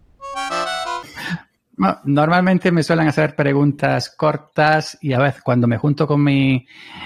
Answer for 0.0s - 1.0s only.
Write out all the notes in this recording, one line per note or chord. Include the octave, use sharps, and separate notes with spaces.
C#5
C#4 C#5 G5
F3 D4 E5
E5 F#5
F4 B4